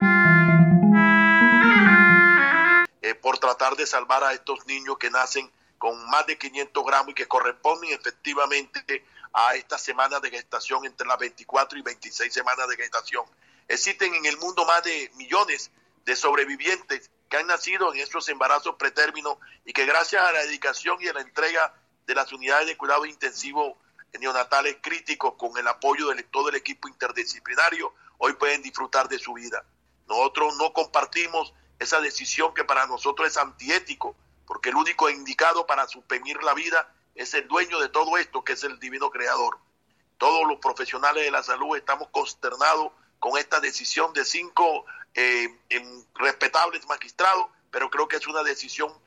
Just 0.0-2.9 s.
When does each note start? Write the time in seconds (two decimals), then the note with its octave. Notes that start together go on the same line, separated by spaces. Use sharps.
0.02 G3 F4
0.25 E3
0.48 E3
0.59 F3
0.71 F3
0.83 G#3
0.94 E4
1.41 A#3
1.52 A#3
1.62 A#3 A#4
1.71 G#4
1.76 G#3 G4
1.86 G3 F4
2.10 F3
2.38 C#4
2.52 E4
2.65 F4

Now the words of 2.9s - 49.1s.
eh, por tratar de salvar a estos niños que nacen con más de 500 gramos y que corresponden efectivamente a estas semanas de gestación entre las 24 y 26 semanas de gestación. Existen en el mundo más de millones de sobrevivientes que han nacido en estos embarazos pretérminos y que gracias a la dedicación y a la entrega de las unidades de cuidado intensivo neonatales críticos con el apoyo de todo el equipo interdisciplinario, hoy pueden disfrutar de su vida. Nosotros no compartimos esa decisión que para nosotros es antiético, porque el único indicado para suprimir la vida es el dueño de todo esto, que es el divino creador. Todos los profesionales de la salud estamos consternados con esta decisión de cinco eh, respetables magistrados, pero creo que es una decisión